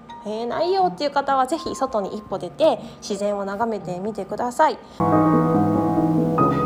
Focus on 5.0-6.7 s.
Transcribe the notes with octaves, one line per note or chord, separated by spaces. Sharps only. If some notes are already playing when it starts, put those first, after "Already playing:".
Already playing: G#2 E3 C#6
D#4
B3
G#2
E3
D#4
B3
C#2 D#6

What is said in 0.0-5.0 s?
えー、ないよっていう方はぜひ外に一歩出て自然を眺めてみてください。